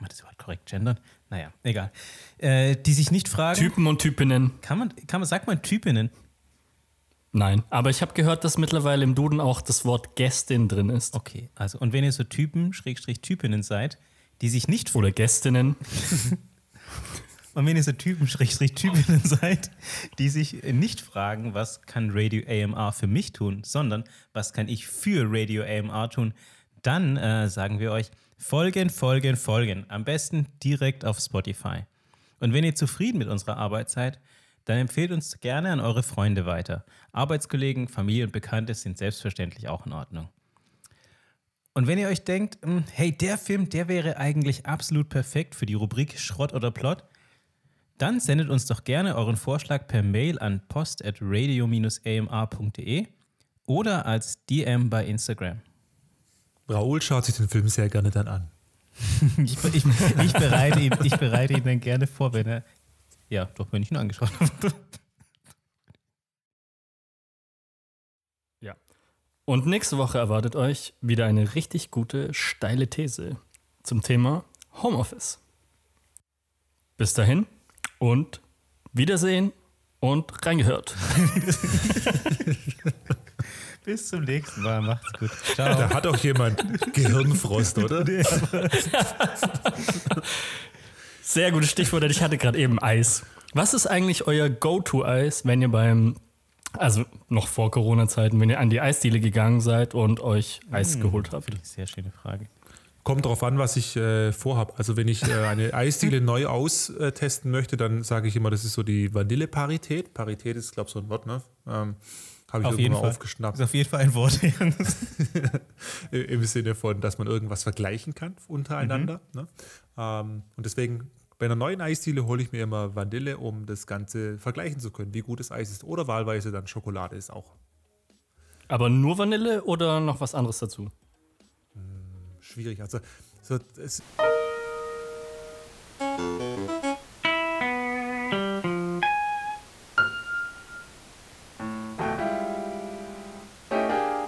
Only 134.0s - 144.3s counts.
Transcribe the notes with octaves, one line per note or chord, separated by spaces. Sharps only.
A#4 D#5
C#4
F2
B2
G2
E4
C#4
E4
B3
G3
F3
G#5
F6
A2
D1 F2 B2 A3 G5
G3 G#3 E4 F4 G4
A3 C#4 D#4 E4 G4
A#3 D4 G4 G#4 A#4 G5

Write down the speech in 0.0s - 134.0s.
man das überhaupt korrekt gendern? Naja, egal. Äh, die sich nicht fragen, Typen und Typinnen. kann man, kann man, sagt man Typinnen? Nein. Aber ich habe gehört, dass mittlerweile im Duden auch das Wort Gästin drin ist. Okay, also und wenn ihr so Typen, Schrägstrich Typinnen seid, die sich nicht Oder Gästinnen. Und wenn ihr so Typen, Schrägstrich Typinnen seid, die sich nicht fragen, was kann Radio AMR für mich tun, sondern was kann ich für Radio AMR tun, dann äh, sagen wir euch, folgen, folgen, folgen. Am besten direkt auf Spotify. Und wenn ihr zufrieden mit unserer Arbeit seid, dann empfehlt uns gerne an eure Freunde weiter. Arbeitskollegen, Familie und Bekannte sind selbstverständlich auch in Ordnung. Und wenn ihr euch denkt, hm, hey, der Film, der wäre eigentlich absolut perfekt für die Rubrik Schrott oder Plot, dann sendet uns doch gerne euren Vorschlag per Mail an post.radio-amr.de oder als DM bei Instagram. Raoul schaut sich den Film sehr gerne dann an. Ich, ich, ich, bereite, ihn, ich bereite ihn dann gerne vor, wenn er. Ja, doch, wenn ich ihn angeschaut habe. Ja. Und nächste Woche erwartet euch wieder eine richtig gute, steile These zum Thema Homeoffice. Bis dahin und Wiedersehen und reingehört. Bis zum nächsten Mal. Macht's gut. Ciao. Da hat auch jemand Gehirnfrost, oder? Sehr gutes Stichwort, denn ich hatte gerade eben Eis. Was ist eigentlich euer Go-To-Eis, wenn ihr beim, also noch vor Corona-Zeiten, wenn ihr an die Eisdiele gegangen seid und euch Eis geholt habt? Sehr schöne Frage. Kommt darauf an, was ich äh, vorhabe. Also wenn ich äh, eine Eisdiele neu austesten möchte, dann sage ich immer, das ist so die Vanille-Parität. Parität ist, glaube ich, so ein Wort, ne? Ähm, Habe ich Auf jeden Fall. aufgeschnappt. Ist auf jeden Fall ein Wort. Im Sinne von, dass man irgendwas vergleichen kann untereinander. Ne? Ähm, und deswegen, bei einer neuen Eisdiele hole ich mir immer Vanille, um das Ganze vergleichen zu können, wie gut das Eis ist. Oder wahlweise dann Schokolade ist auch. Aber nur Vanille oder noch was anderes dazu? Schwierig. Also so, es